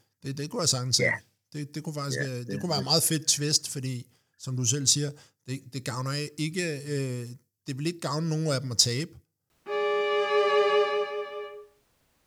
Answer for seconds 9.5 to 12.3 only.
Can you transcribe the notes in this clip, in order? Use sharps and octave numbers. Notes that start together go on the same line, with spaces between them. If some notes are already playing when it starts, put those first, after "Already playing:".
G#4 D5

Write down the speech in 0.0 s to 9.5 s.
Det, det kunne jeg sagtens se. Ja. Det, det kunne faktisk ja, det, det kunne være meget fedt twist, fordi, som du selv siger, det, det gavner ikke, øh, det vil ikke gavne nogen af dem at tabe,